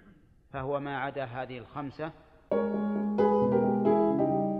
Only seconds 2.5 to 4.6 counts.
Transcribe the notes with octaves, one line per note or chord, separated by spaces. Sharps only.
G#3 A#4 C#5
G#3
G#3
G#3 G#4 B4
B2
G4 A#4
G#3
E3 E4 G#4
C#3
D#4 G4
G3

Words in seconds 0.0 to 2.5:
فهو ما عدا هذه الخمسة